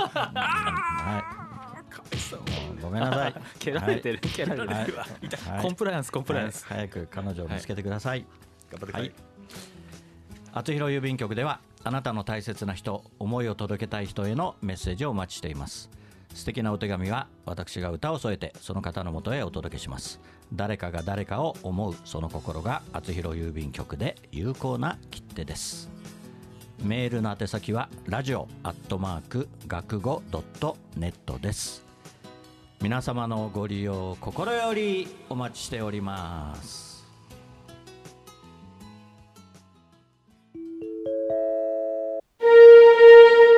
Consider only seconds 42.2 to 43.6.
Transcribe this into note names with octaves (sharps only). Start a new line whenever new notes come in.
A#4
A#4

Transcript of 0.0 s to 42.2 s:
はいごめんなさい。蹴られてる、蹴られてる、はい。はい。コンプライアンスコンプライアンス、はい早く彼女を見つけてください、頑張ってください。はい。厚弘郵便局ではあなたの大切な人思いを届けたい人へのメッセージをお待ちしています。素敵なお手紙は私が歌を添えてその方のもとへお届けします。誰かが誰かを思うその心が厚弘郵便局で有効な切手です。メールの宛先はラジオアットマーク学語ドットネットです皆様のご利用心よりお待ちしております。